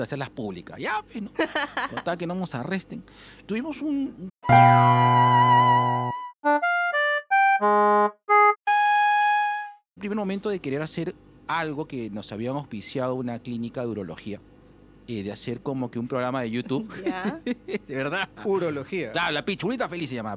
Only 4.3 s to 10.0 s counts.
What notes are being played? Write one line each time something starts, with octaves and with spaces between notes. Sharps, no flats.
B2 F5 G5 B5
D4
F5
D5
G5
G#3
G#4
G#5